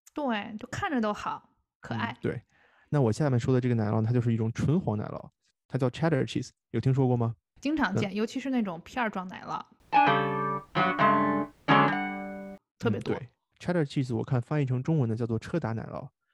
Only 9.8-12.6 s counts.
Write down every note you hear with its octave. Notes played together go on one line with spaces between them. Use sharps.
D4 G#5 A5
C#3 G3 G4 A4
G2 F#3 B3 F#4
G2 C#3 G#3 A3
D3 F#3 G#3 B3 C#4 D4
G3 F#5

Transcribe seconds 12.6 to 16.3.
特别多。对，Cheddar cheese，我看翻译成中文的叫做车达奶酪，